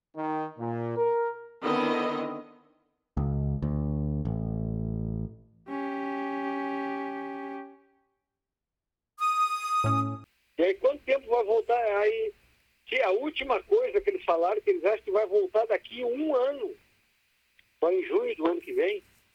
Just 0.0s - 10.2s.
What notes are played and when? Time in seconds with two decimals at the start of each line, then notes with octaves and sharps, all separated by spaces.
0.16 D#3
0.58 A#2
0.97 A#4
1.61 D3 D#3 B3 C4 E4 D#5
3.17 C#2
3.62 D2
4.25 A1
5.69 C#4 G4
9.19 D#6
9.84 A2 C#4